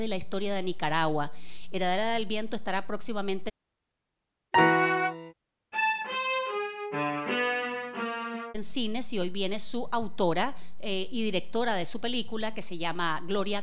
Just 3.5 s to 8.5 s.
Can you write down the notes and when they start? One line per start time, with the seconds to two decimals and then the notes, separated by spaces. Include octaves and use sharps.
4.54 E3 F#4 A#5
5.74 A5
6.09 C5
6.52 G#4
6.92 D3
7.27 B3
7.95 A#3